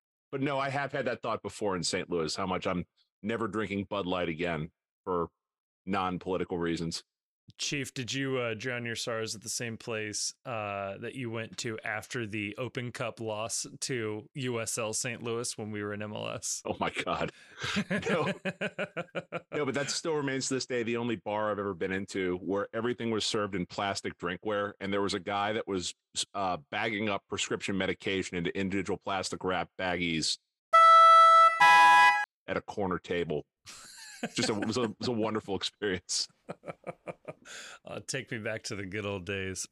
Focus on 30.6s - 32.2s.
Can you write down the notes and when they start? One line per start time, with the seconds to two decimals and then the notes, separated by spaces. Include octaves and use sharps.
30.73 E5
31.61 G#5 B5